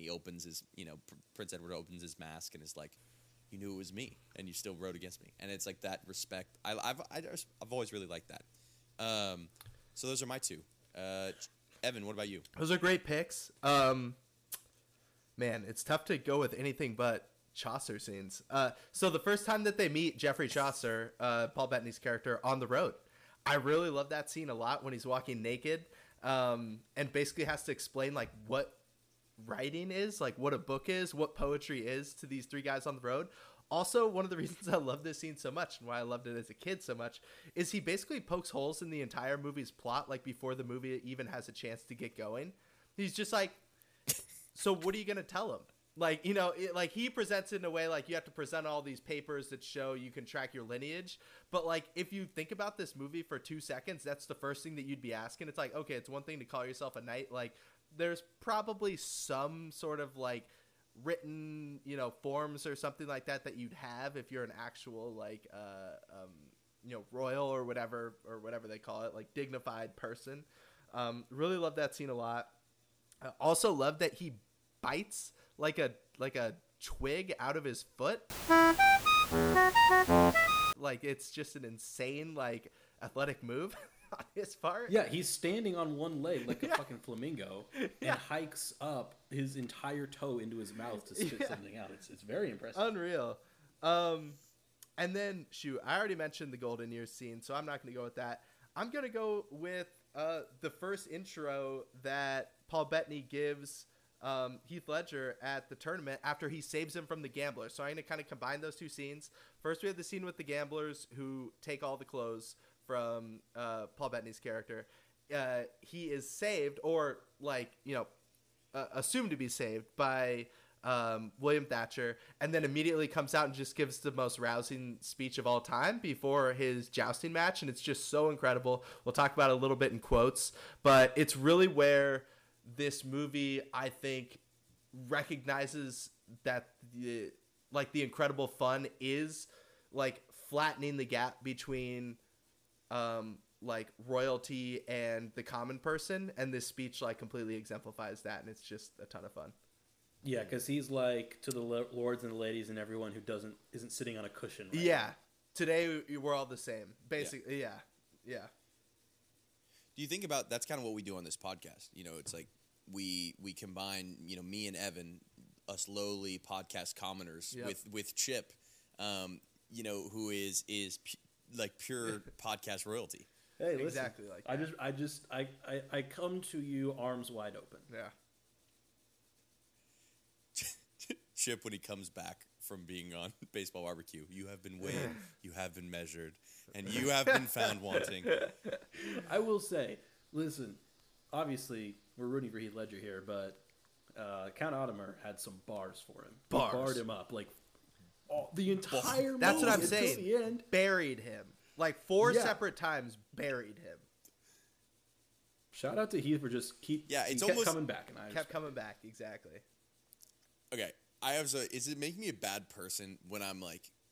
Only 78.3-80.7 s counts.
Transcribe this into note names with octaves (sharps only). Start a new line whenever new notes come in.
E4
G5
D#6
E2
F#4
A#5
F#4
F2
E5
D#6